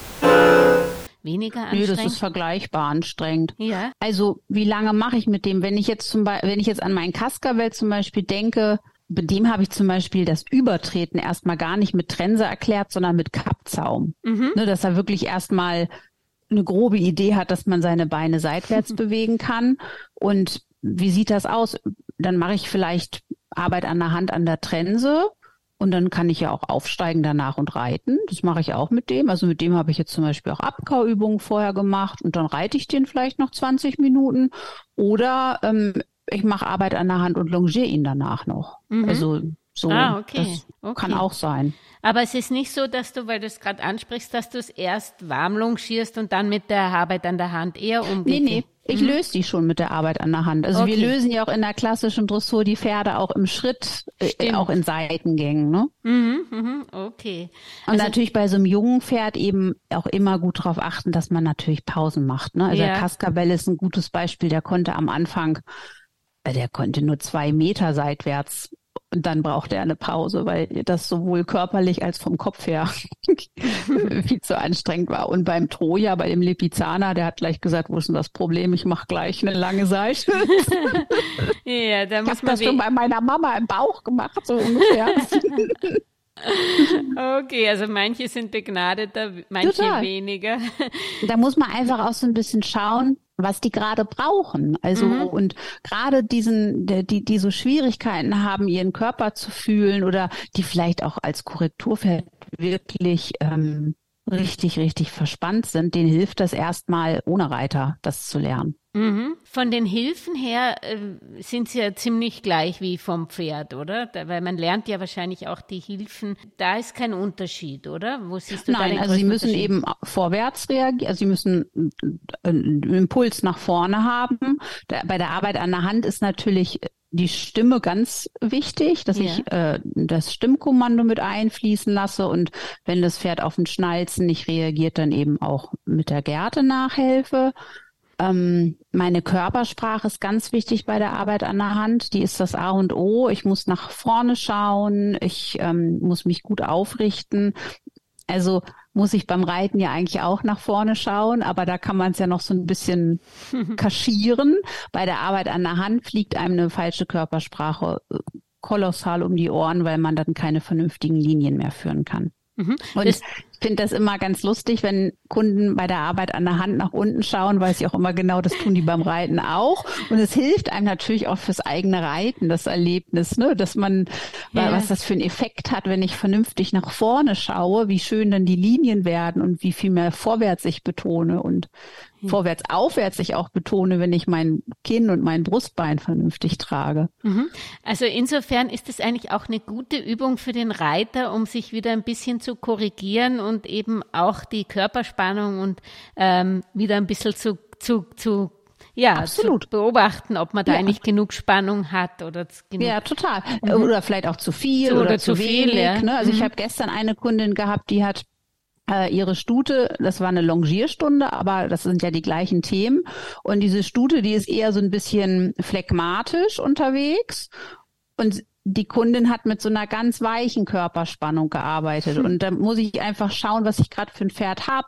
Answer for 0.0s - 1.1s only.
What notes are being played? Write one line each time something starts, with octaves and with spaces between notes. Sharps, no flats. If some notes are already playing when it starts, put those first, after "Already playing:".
F2 C#3 F3 C4 D4 B4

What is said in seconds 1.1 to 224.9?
weniger anstrengend? Nee, das ist vergleichbar anstrengend. Ja. Also, wie lange mache ich mit dem? Wenn ich jetzt zum Beispiel, wenn ich jetzt an meinen Kaskabel zum Beispiel denke, bei dem habe ich zum Beispiel das Übertreten erstmal gar nicht mit Trense erklärt, sondern mit Kappzaum. Mhm. Ne, dass er wirklich erstmal eine grobe Idee hat, dass man seine Beine seitwärts bewegen kann. Und wie sieht das aus? Dann mache ich vielleicht Arbeit an der Hand an der Trense und dann kann ich ja auch aufsteigen danach und reiten. Das mache ich auch mit dem. Also mit dem habe ich jetzt zum Beispiel auch Abkauübungen vorher gemacht und dann reite ich den vielleicht noch 20 Minuten. Oder ähm, ich mache Arbeit an der Hand und longiere ihn danach noch. Mhm. Also So, ah, okay. Das okay. kann auch sein. Aber es ist nicht so, dass du, weil du es gerade ansprichst, dass du es erst warm longierst und dann mit der Arbeit an der Hand eher umgekehrt. Nee, nee. Ich mhm. löse die schon mit der Arbeit an der Hand. Also okay. wir lösen ja auch in der klassischen Dressur die Pferde auch im Schritt, äh, auch in Seitengängen. Ne? Mhm, mhm, okay. Und also, natürlich bei so einem jungen Pferd eben auch immer gut darauf achten, dass man natürlich Pausen macht. Ne? Also ja. der Cascabel ist ein gutes Beispiel. Der konnte am Anfang, äh, der konnte nur zwei Meter seitwärts und dann braucht er eine Pause, weil das sowohl körperlich als vom Kopf her viel zu anstrengend war. Und beim Troja, bei dem Lipizzaner, der hat gleich gesagt, wo ist denn das Problem? Ich mache gleich eine lange Seite. ja, da muss ich habe das schon bei meiner Mama im Bauch gemacht, so ungefähr. Okay, also manche sind begnadeter, manche Total. weniger. Da muss man einfach auch so ein bisschen schauen, was die gerade brauchen. Also mhm. und gerade diesen, die, die so Schwierigkeiten haben, ihren Körper zu fühlen oder die vielleicht auch als Korrekturfeld wirklich ähm, richtig, richtig verspannt sind, denen hilft das erstmal ohne Reiter, das zu lernen. Mhm. Von den Hilfen her äh, sind sie ja ziemlich gleich wie vom Pferd, oder? Da, weil man lernt ja wahrscheinlich auch die Hilfen. Da ist kein Unterschied, oder? Wo siehst du Nein, da also sie müssen eben vorwärts reagieren, also sie müssen einen Impuls nach vorne haben. Da, bei der Arbeit an der Hand ist natürlich die Stimme ganz wichtig, dass ja. ich äh, das Stimmkommando mit einfließen lasse und wenn das Pferd auf den Schnalzen nicht reagiert, dann eben auch mit der Gerte nachhelfe. Ähm, meine Körpersprache ist ganz wichtig bei der Arbeit an der Hand. Die ist das A und O. Ich muss nach vorne schauen. Ich ähm, muss mich gut aufrichten. Also muss ich beim Reiten ja eigentlich auch nach vorne schauen, aber da kann man es ja noch so ein bisschen kaschieren. Bei der Arbeit an der Hand fliegt einem eine falsche Körpersprache äh, kolossal um die Ohren, weil man dann keine vernünftigen Linien mehr führen kann. Mhm. Und das finde das immer ganz lustig, wenn Kunden bei der Arbeit an der Hand nach unten schauen, weiß ich auch immer genau, das tun die beim Reiten auch. Und es hilft einem natürlich auch fürs eigene Reiten, das Erlebnis, ne, dass man, ja. was das für einen Effekt hat, wenn ich vernünftig nach vorne schaue, wie schön dann die Linien werden und wie viel mehr vorwärts ich betone und ja. vorwärts, aufwärts ich auch betone, wenn ich mein Kinn und mein Brustbein vernünftig trage. Mhm. Also insofern ist es eigentlich auch eine gute Übung für den Reiter, um sich wieder ein bisschen zu korrigieren und eben auch die Körperspannung und ähm, wieder ein bisschen zu, zu, zu ja, Absolut. zu beobachten, ob man da ja. eigentlich genug Spannung hat oder genug. Ja, total. Mhm. Oder vielleicht auch zu viel zu, oder, oder, zu wenig. Viel, ja. ne? Also mhm. ich habe gestern eine Kundin gehabt, die hat äh, ihre Stute, das war eine Longierstunde, aber das sind ja die gleichen Themen. Und diese Stute, die ist eher so ein bisschen phlegmatisch unterwegs. Und die Kundin hat mit so einer ganz weichen Körperspannung gearbeitet. Hm. Und da muss ich einfach schauen, was ich gerade für ein Pferd habe.